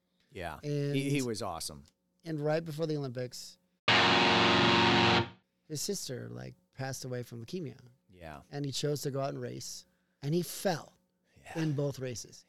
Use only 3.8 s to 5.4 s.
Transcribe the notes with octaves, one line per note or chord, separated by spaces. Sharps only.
F#2 A#2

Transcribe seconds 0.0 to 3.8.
yeah, And- he, he was awesome. And right before the Olympics,